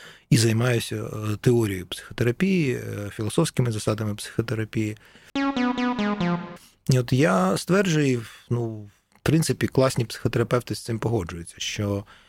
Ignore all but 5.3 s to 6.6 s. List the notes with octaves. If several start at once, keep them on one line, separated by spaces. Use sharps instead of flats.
C#4
B3
B3
G#3
F3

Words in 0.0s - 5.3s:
і займаюся е, теорією психотерапії, філософськими засадами психотерапії.